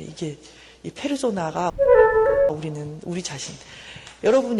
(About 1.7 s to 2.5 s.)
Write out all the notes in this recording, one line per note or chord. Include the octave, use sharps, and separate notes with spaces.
C#5
B4
A4
A4
C#5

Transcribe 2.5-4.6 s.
우리는 우리 자신. 여러분